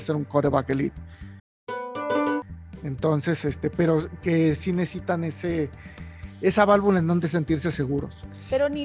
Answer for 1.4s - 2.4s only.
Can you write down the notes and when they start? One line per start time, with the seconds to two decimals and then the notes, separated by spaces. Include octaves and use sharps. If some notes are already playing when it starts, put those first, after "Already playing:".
1.68 B3
1.95 D4
2.10 B3
2.15 D4
2.27 B3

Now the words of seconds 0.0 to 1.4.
a ser un coreback elite.